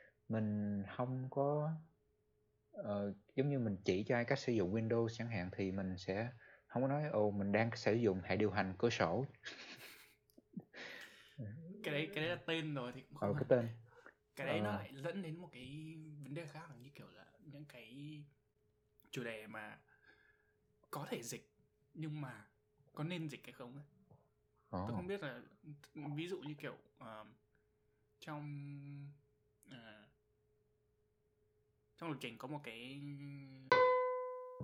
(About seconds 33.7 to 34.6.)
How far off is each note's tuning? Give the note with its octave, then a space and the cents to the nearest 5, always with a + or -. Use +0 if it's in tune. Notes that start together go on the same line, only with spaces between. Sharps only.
B4 +35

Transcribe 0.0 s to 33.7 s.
mình không có ờ, giống như mình chỉ cho ai cách sử dụng Windows chẳng hạn thì mình sẽ không có nói ồ mình đang sử dụng hệ điều hành cửa sổ. Cái đấy cái đấy là tên rồi thì cũng ờ không cái hẳn. tên. Cái đấy nó Ờ. lại dẫn đến một cái vấn đề khác là như kiểu là những cái chủ đề mà có thể dịch nhưng mà có nên dịch hay không ấy. Ồ, tôi không biết là ví dụ như kiểu ờ, trong ờ, trong lập trình có một cái